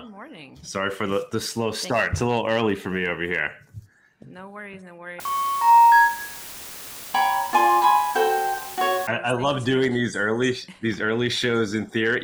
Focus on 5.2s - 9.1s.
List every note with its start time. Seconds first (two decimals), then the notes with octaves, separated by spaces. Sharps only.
5.25 C#6
5.61 A#5
5.92 G#6
7.14 C#5 G5 A#5 B5
7.53 F4 D5 G#5 C6
7.82 G#5 B5
8.15 F#4 A4 C5 G5
8.78 F#4 C#5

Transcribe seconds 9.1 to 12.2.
I, I love doing these early these early shows in theory.